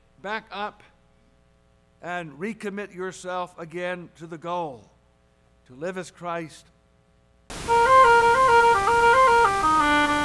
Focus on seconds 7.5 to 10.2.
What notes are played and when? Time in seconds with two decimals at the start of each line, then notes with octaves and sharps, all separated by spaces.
7.68 A#4
7.86 C5
8.04 A#4
8.21 A#4
8.35 C5
8.48 A#4
8.62 A#4
8.75 G4
8.88 A#4
9.01 A#4
9.14 C5
9.27 A#4
9.45 G4
9.63 D#4
9.80 D4
10.07 D4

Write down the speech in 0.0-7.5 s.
back up and recommit yourself again to the goal to live as Christ